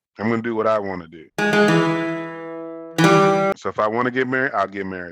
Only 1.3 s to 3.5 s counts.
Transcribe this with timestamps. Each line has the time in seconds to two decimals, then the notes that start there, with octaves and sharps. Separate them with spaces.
1.38 G#3
1.53 G#3
1.68 E3
2.98 E3
3.04 G3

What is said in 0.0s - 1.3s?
I'm going to do what I want to do.